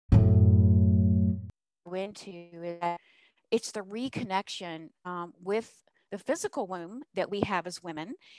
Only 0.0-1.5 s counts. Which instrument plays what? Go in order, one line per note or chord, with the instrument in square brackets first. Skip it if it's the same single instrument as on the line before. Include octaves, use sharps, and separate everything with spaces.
[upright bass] F#2 A2